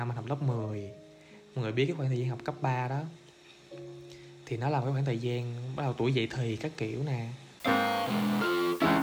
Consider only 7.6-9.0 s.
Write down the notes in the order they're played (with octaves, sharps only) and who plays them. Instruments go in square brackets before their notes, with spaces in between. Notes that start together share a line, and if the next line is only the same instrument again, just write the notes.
[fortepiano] G#2 A#3 C4 [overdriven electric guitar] B4 F5
[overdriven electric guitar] B2 G#3
[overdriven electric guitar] F4 A4 [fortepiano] F6
[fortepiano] C#2 G#3 E4 [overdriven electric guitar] E3 C#4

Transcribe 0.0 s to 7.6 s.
năm mình học lớp 10 mọi người biết cái khoảng thời gian học cấp 3 đó. Thì nó là cái khoảng thời gian bắt đầu tuổi dậy thì các kiểu nè.